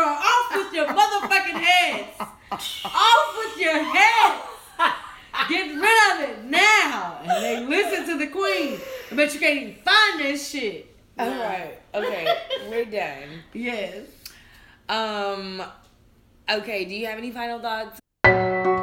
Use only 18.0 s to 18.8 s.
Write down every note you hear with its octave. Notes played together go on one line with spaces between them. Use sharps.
F#3 B6
F#4